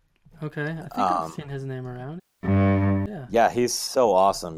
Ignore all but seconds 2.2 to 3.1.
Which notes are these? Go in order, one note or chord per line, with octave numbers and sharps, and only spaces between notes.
G2